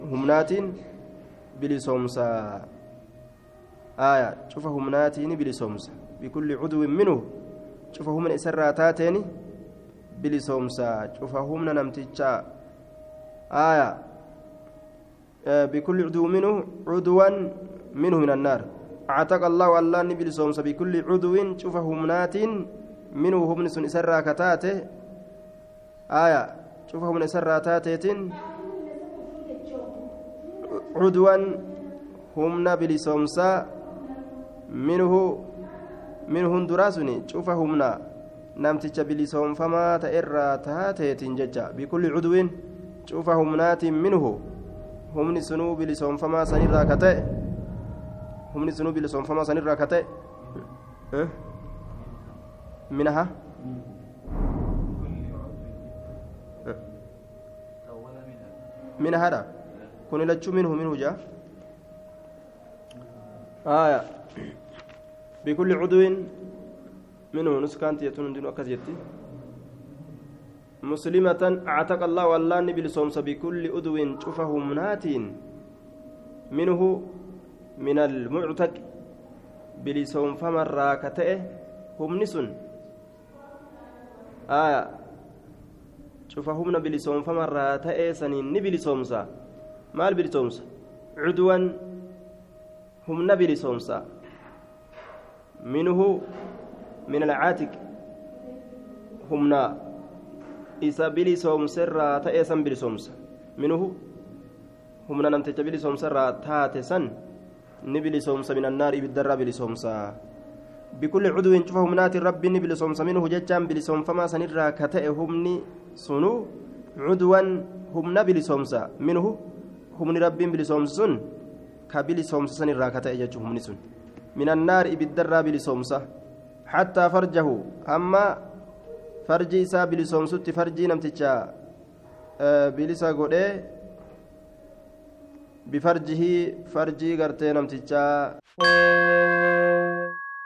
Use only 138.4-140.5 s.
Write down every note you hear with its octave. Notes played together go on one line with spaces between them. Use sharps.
F3 C5 C#6 G#6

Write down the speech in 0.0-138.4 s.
humnaatiin bilisoomsa aya cufa humnaatiin bilisoomsa bikulli cudwin minhu cufa humna isarraa taateen bilisoomsa cufa humna namtichaa aya بكل عضو منه عضوا منه من النار. اعتق الله الله نبي صومس بكل عضو شوف همنات منه هم سن سرا كتاته. آية شوف هم سرا تاتيتين. عضوا همنا بلسومسا منه منه دراسني شوف همنا namticha bilisoomfamaa ta'e irraa taateetiin jecha bikulli cudwiin cufa humnaatiin minhu humni sunuu bilisoomfamaa sanirraa ka ta'e humni sunuu bilisoomfamaa sanirraa ka ta'e minaha minahadha kun ilachuu minhu minhu jaa bikulli cuduwin minhu nuskaan xiyyetuun hundinuu akkas jetti. Muslimatan actaqa allaahu allaanni bilisoomsa bikulli uduwin cufa humnaatiin minhu min almuctaqi bilisoomfamarraa ka ta'e humni sun aya cufa humna bilisoomfamarraa ta'ee saniin ni bilisoomsa maal bilisoomsa cuduwan humna bilisoomsa منه من العاتق همنا. إسا بلي سوم سرا تأسن بلي سومس منه همنا نمتج بلي سوم سرا تاتسن. نبلي سومس من النار بالدرة بلي سومسا بكل عدو شوف همنات الرب نبلي سومس منه ججان بلي سوم فما سنرا كتئ همني سنو. عدوا همنا بلي سومسا منه همني رب بلي سومسن كبلي سومس سنرا كتئ ججو همني سن. من النار بالدرة بلي سومسا حتى فرجه أما فرجي إسا بلسومسوتي فرجي نمتجا بلسا قده بفرجه فرجي قرتي نمتجا